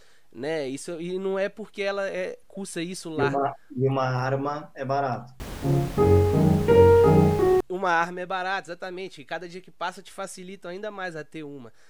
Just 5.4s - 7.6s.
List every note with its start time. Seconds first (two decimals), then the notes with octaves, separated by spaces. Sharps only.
5.63 C#3 F3
5.97 F#1 G#4
6.33 F#2 D#3 G#3
6.68 F#1 A#4
7.04 F#2 D#3 G#3 G#4
7.39 F#4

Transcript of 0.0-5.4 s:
né? Isso e não é porque ela é custa isso lá. E uma, e uma arma é barato.